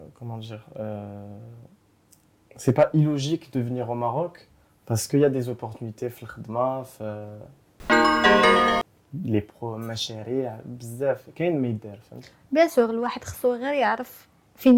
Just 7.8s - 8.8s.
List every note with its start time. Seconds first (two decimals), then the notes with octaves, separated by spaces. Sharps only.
7.90 A#3 D#4 F4 A#4 G6
8.05 C#6
8.24 G3 A#3 G4 G#4 D#5 F#5
8.43 G3 F#4 A#4 A#6
8.56 F5
8.68 F5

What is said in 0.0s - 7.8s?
comment dire euh, c'est pas illogique de venir au Maroc parce qu'il y a des opportunités في الخدمه في